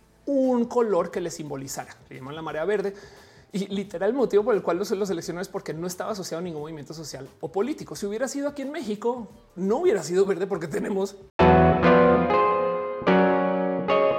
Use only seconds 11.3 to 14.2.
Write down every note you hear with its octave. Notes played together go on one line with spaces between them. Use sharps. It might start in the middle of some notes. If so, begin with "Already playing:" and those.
E2 F#3 F#4 B4 E5 A5
F3 B3 F4 D5
G#4 C5
F#3 C#4 A#4 D5
G#4 C#5 D#5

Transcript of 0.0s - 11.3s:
un color que le simbolizara. Le llaman la marea verde y literal el motivo por el cual lo seleccionó es porque no estaba asociado a ningún movimiento social o político. Si hubiera sido aquí en México, no hubiera sido verde porque tenemos